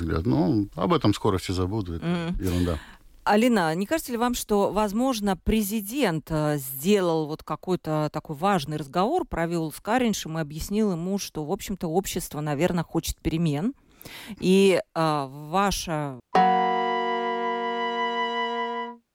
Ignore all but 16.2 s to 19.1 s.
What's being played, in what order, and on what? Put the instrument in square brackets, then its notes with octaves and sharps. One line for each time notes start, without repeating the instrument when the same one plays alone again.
[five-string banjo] F#3 [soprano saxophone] A#3 [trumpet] B5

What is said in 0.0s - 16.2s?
взгляд. Но об этом скоро все забудут. Это угу. ерунда. Алина, не кажется ли вам, что, возможно, президент э, сделал вот какой-то такой важный разговор, провел с Кариншем и объяснил ему, что, в общем-то, общество, наверное, хочет перемен, и э, ваше